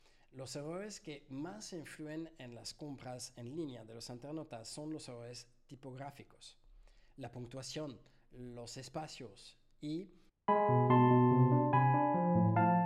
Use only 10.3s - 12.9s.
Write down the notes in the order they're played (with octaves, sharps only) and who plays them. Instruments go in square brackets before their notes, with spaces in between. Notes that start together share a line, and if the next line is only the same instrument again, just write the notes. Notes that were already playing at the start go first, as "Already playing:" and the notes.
[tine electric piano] G#3 G#5 B5
B2
B2 A5 C6
B2
C3
D4
C3 G#5 B5
D4
F3
A2
F3 F5 A5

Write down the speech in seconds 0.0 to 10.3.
Los errores que más influyen en las compras en línea de los internautas son los errores tipográficos, la puntuación, los espacios y